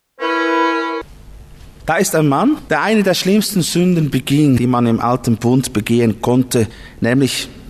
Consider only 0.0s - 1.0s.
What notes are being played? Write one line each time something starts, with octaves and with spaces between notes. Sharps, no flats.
C#4 E4 A#4 B4